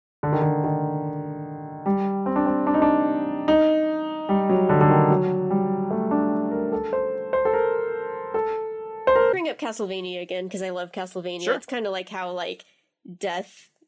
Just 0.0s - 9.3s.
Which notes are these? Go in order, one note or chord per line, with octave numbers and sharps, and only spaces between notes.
D3
D#3
D3
D#3
G3
C4
D4
C4
D4
D#4
D4
D#4
G3
F#3
D3
D3
D#3
F#3
G3
A3
D4
A#4
A4
C5
C5
A4
A#4
A4
C5
A#4